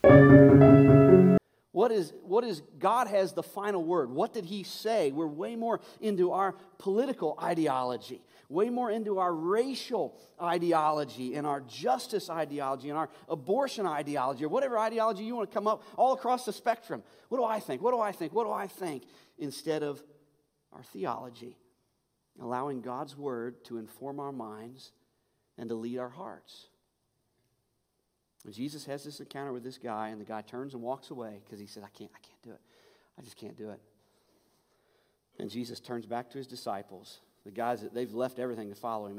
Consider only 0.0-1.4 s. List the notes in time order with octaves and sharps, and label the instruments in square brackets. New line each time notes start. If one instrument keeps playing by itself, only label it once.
[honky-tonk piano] C#5
C#3 D5
C#3
C#3
E5
C#3
C#3
F#3